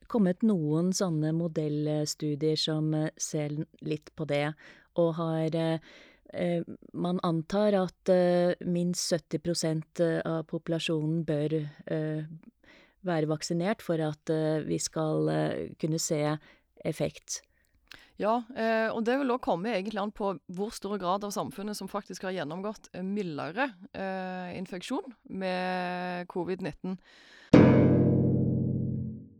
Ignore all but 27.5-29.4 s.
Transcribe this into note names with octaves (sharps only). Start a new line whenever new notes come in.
F1 G2 A#2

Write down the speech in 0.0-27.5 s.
kommet noen sånne modellstudier som ser litt på det og har eh, Man antar at eh, minst 70 eh, av populasjonen bør være vaksinert for at vi skal kunne se effekt. Ja, og det vil òg komme egentlig an på hvor stor grad av samfunnet som faktisk har gjennomgått mildere infeksjon med covid-19.